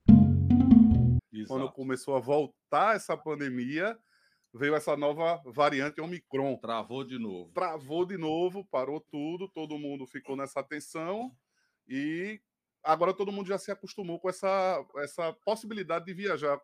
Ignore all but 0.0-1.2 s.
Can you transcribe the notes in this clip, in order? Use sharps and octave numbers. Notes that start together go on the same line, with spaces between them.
F#2 C#3 G#3 A#3
B3
C4
A3 B3
E2 B2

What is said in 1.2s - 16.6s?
Exato. Quando começou a voltar essa pandemia, veio essa nova variante Omicron. Travou de novo. Travou de novo, parou tudo, todo mundo ficou nessa tensão e agora todo mundo já se acostumou com essa, essa possibilidade de viajar.